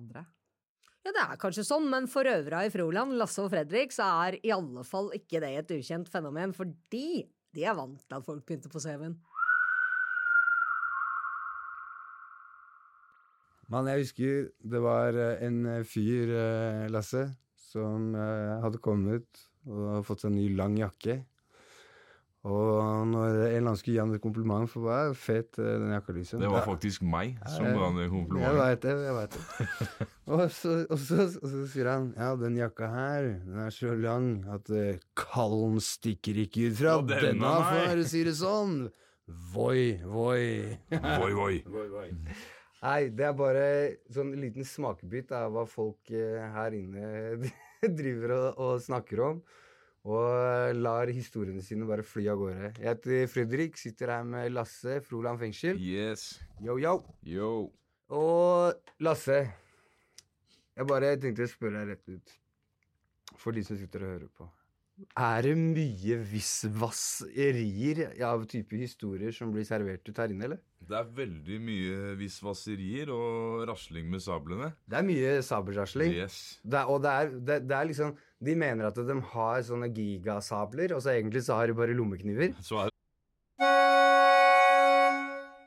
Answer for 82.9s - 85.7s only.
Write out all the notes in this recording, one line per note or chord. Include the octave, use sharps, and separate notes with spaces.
C#4 F#5